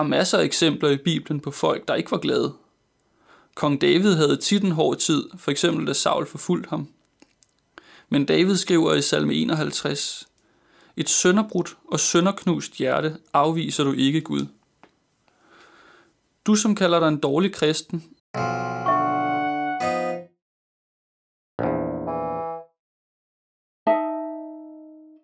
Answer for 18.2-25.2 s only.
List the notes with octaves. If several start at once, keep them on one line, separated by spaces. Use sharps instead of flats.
B1 F3
D3 E5 F#5 C#6
F3 B3 D#4
A#1 E2
E3
D#4 D#5 E5 A5